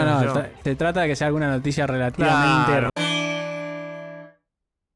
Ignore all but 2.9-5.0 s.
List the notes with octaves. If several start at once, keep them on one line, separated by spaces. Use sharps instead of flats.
E3 D4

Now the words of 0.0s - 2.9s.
no. Yo. Se trata de que sea alguna noticia relativamente Claro.